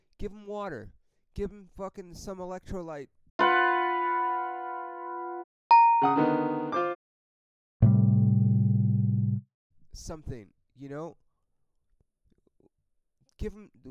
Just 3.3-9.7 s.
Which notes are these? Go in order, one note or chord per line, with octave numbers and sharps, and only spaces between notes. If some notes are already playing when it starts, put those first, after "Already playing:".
F4 B4 F#5
A#5
C#3 F#5 D#6
D3 D#3 B3
F4 C5 D6
A2 C3 G3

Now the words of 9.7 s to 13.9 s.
something, you know? Give them